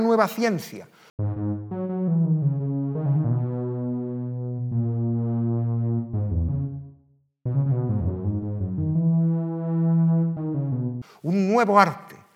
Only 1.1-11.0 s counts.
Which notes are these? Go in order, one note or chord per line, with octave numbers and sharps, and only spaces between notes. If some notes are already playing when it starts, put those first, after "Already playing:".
G#2
G#2
F#3
F#3
E3
D#3
C#3
C#3
D#3
C#3
D#3
A#2
B2
A#2
G#2
E2
C#3
B2
C#3
C#3
B2
G#2
E2
F#2
G#2
G#2
F#2
D#3
E3
D#3
C#3
B2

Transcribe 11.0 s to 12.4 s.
un nuevo arte,